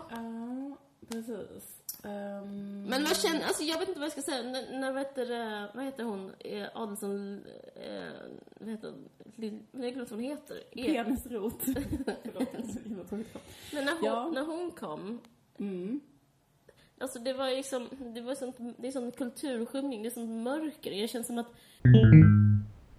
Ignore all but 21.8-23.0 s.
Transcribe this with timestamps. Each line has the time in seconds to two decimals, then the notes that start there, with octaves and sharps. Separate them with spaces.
21.85 B2
21.94 A3
22.03 A2
22.12 D#3
22.22 G#2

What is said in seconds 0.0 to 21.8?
Ja, precis. Ehm, Men vad känner, alltså jag vet inte vad jag ska säga. När, när vad heter, det- vad heter hon, eh, Adelsson, eh, vad heter hon, jag glömde vad hon heter. E- Penisrot. Förlåt. Men när hon, Ja. när hon kom, Mm. alltså det var liksom, det var sånt, det är sån kulturskymning, det är sånt mörker. Det känns som att